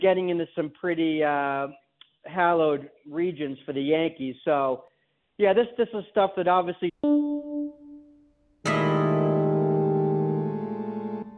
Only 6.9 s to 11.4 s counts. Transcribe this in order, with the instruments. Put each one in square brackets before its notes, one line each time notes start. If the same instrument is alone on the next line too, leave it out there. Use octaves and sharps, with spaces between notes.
[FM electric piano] D4
[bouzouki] A#2 E4 D#5 [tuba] D#3 [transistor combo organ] G#3 A3 [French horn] G4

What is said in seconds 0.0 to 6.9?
getting into some pretty uh, hallowed regions for the Yankees. So, yeah, this this is stuff that obviously